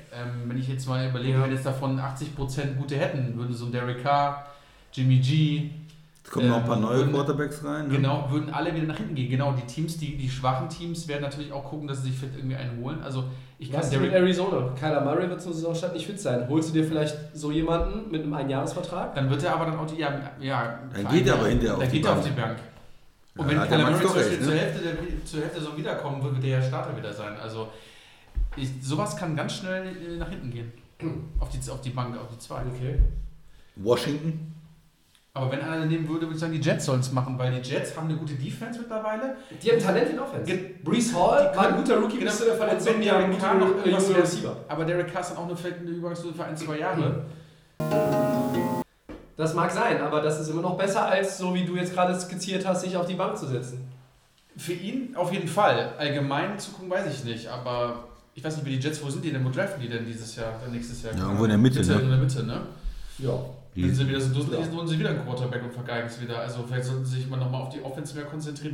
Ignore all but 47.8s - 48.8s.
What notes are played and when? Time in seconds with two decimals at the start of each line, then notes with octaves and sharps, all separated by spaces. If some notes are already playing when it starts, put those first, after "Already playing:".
Already playing: D#3 A#3 F4
47.91 D3 G#3
48.06 C#3
48.12 G#3
48.19 C3
48.32 B2 C#4
48.53 A#2 F3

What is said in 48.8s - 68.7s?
Das mag sein, aber das ist immer noch besser, als so wie du jetzt gerade skizziert hast, sich auf die Bank zu setzen. Für ihn auf jeden Fall. Allgemein Zukunft weiß ich nicht, aber ich weiß nicht, wie die Jets, wo sind die denn? Wo draften die denn dieses Jahr, dann nächstes Jahr? Ja, irgendwo in der Mitte, Mitte, ne? In der Mitte, ne? Ja. Wenn sie wieder so dusselig Ja. ist, holen sie wieder einen Quarterback und vergeigen es wieder. Also vielleicht sollten sie sich mal nochmal auf die Offense mehr konzentrieren.